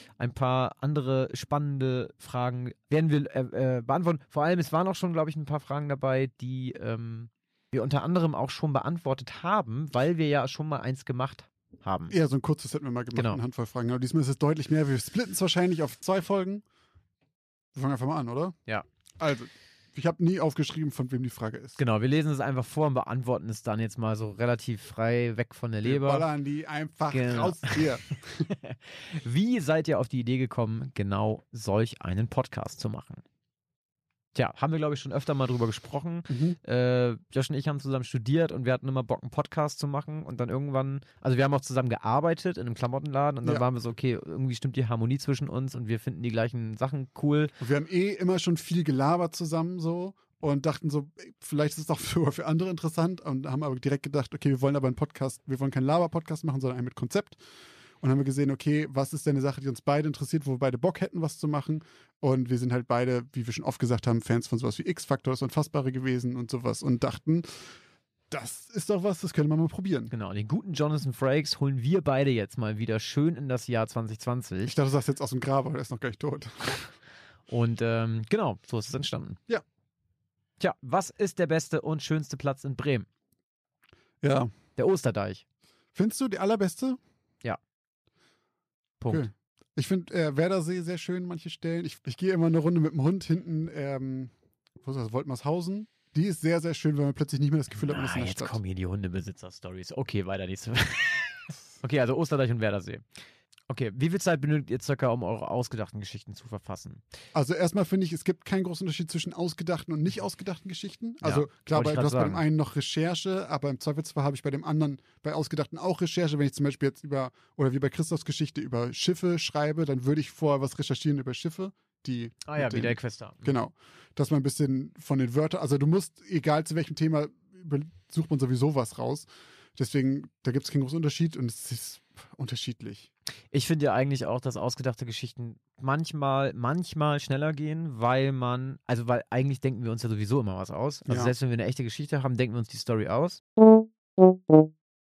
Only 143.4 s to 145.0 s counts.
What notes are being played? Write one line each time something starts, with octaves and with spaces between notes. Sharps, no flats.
A3
F#3
D#3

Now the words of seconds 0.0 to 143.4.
ein paar andere spannende Fragen werden wir äh, äh, beantworten. Vor allem, es waren auch schon, glaube ich, ein paar Fragen dabei, die ähm, wir unter anderem auch schon beantwortet haben, weil wir ja schon mal eins gemacht haben. Eher so ein kurzes hätten wir mal gemacht, Genau. eine Handvoll Fragen. Aber diesmal ist es deutlich mehr. Wir splitten es wahrscheinlich auf zwei Folgen. Wir fangen einfach mal an, oder? Ja. Also, ich habe nie aufgeschrieben, von wem die Frage ist. Genau, wir lesen es einfach vor und beantworten es dann jetzt mal so relativ frei weg von der Wir Leber. ballern die einfach Genau. raus hier. Wie seid ihr auf die Idee gekommen, genau solch einen Podcast zu machen? Tja, haben wir, glaube ich, schon öfter mal drüber gesprochen. Mhm. Äh, Josh und ich haben zusammen studiert und wir hatten immer Bock, einen Podcast zu machen. Und dann irgendwann, also wir haben auch zusammen gearbeitet in einem Klamottenladen und dann Ja. waren wir so, okay, irgendwie stimmt die Harmonie zwischen uns und wir finden die gleichen Sachen cool. Und wir haben eh immer schon viel gelabert zusammen so und dachten so, vielleicht ist es doch für, für andere interessant und haben aber direkt gedacht, okay, wir wollen aber einen Podcast, wir wollen keinen Laber-Podcast machen, sondern einen mit Konzept. Und haben wir gesehen, okay, was ist denn eine Sache, die uns beide interessiert, wo wir beide Bock hätten, was zu machen. Und wir sind halt beide, wie wir schon oft gesagt haben, Fans von sowas wie X-Factor, das Unfassbare gewesen und sowas und dachten, das ist doch was, das können wir mal probieren. Genau, den guten Jonathan Frakes holen wir beide jetzt mal wieder schön in das Jahr 2020. Ich dachte, du sagst jetzt aus dem Grab, aber der ist noch gar nicht tot. Und ähm, genau, so ist es entstanden. Ja. Tja, was ist der beste und schönste Platz in Bremen? Ja. Der Osterdeich. Findest du die allerbeste? Punkt. Okay. Ich finde äh, Werdersee sehr schön, manche Stellen. Ich, ich gehe immer eine Runde mit dem Hund hinten, ähm, wo ist das, Woltmarshausen. Die ist sehr, sehr schön, weil man plötzlich nicht mehr das Gefühl hat, man ist in der jetzt Stadt. kommen hier die Hundebesitzer-Stories. Okay, weiter nächste. okay, also Osterdeich und Werdersee. Okay, wie viel Zeit benötigt ihr circa, um eure ausgedachten Geschichten zu verfassen? Also erstmal finde ich, es gibt keinen großen Unterschied zwischen ausgedachten und nicht ausgedachten Geschichten. Also Ja, klar, bei, du hast bei dem sagen. einen noch Recherche, aber im Zweifelsfall habe ich bei dem anderen, bei ausgedachten auch Recherche. Wenn ich zum Beispiel jetzt über, oder wie bei Christophs Geschichte über Schiffe schreibe, dann würde ich vorher was recherchieren über Schiffe, die Ah ja, wie den- der Quester. Genau. Dass man ein bisschen von den Wörtern, also du musst, egal zu welchem Thema, sucht man sowieso was raus. Deswegen, da gibt es keinen großen Unterschied und es ist unterschiedlich. Ich finde ja eigentlich auch, dass ausgedachte Geschichten manchmal, manchmal schneller gehen, weil man, also weil eigentlich denken wir uns ja sowieso immer was aus. Also Ja. selbst wenn wir eine echte Geschichte haben, denken wir uns die Story aus.